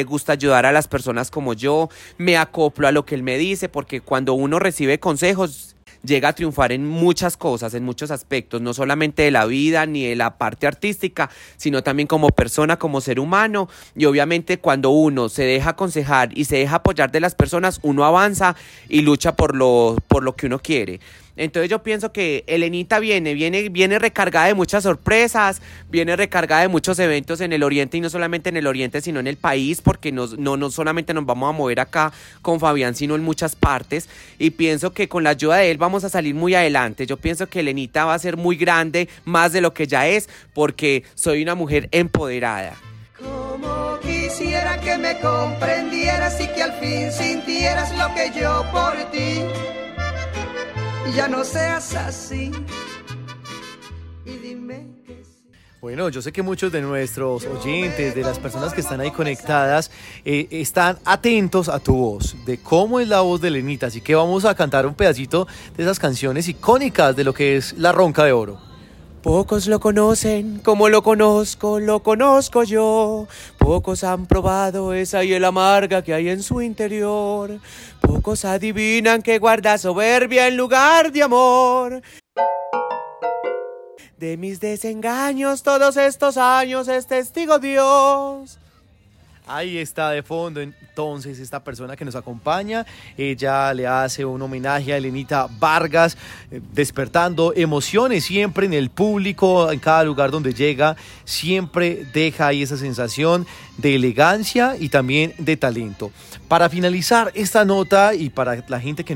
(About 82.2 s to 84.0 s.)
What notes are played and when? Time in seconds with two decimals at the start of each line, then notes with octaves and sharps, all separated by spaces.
82.37 A4 C5 C#5 F5 F#5 A5
82.73 A4 B4 G#5 A#5 C#6
82.90 D#5 A#5 B5
83.22 A#4 B4 F5 A#5
83.44 F#4 G#4 B4 C5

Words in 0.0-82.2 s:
gusta ayudar a las personas como yo, me acoplo a lo que él me dice, porque cuando uno recibe consejos, llega a triunfar en muchas cosas, en muchos aspectos, no solamente de la vida ni de la parte artística, sino también como persona, como ser humano. Y obviamente cuando uno se deja aconsejar y se deja apoyar de las personas, uno avanza y lucha por lo, por lo que uno quiere. Entonces yo pienso que Elenita viene, viene, viene recargada de muchas sorpresas, viene recargada de muchos eventos en el Oriente y no solamente en el Oriente, sino en el país, porque no, no, no solamente nos vamos a mover acá con Fabián, sino en muchas partes. Y pienso que con la ayuda de él vamos a salir muy adelante. Yo pienso que Elenita va a ser muy grande, más de lo que ya es, porque soy una mujer empoderada. Como quisiera que me comprendieras y que al fin sintieras lo que yo por ti ya no seas así. Y dime que Bueno, yo sé que muchos de nuestros oyentes, de las personas que están ahí conectadas, eh, están atentos a tu voz, de cómo es la voz de Lenita. Así que vamos a cantar un pedacito de esas canciones icónicas de lo que es La Ronca de Oro. Pocos lo conocen como lo conozco, lo conozco yo. Pocos han probado esa y el amarga que hay en su interior. Pocos adivinan que guarda soberbia en lugar de amor.